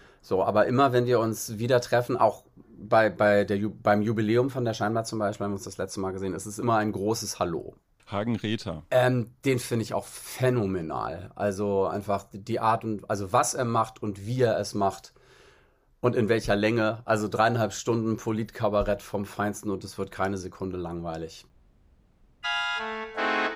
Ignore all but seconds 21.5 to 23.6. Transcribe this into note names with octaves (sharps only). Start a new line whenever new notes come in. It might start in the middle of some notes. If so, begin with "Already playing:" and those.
F5 G#5 B5 D#6 F6
A3
A3 C4 D#4 E4 F#4 G#4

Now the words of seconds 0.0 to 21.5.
So, aber immer wenn wir uns wieder treffen, auch bei, bei der, beim Jubiläum von der Scheinbar zum Beispiel, haben wir uns das letzte Mal gesehen, ist es immer ein großes Hallo. Hagen Räther. Ähm, den finde ich auch phänomenal. Also einfach die Art und, also was er macht und wie er es macht und in welcher Länge. Also dreieinhalb Stunden Politkabarett vom Feinsten und es wird keine Sekunde langweilig.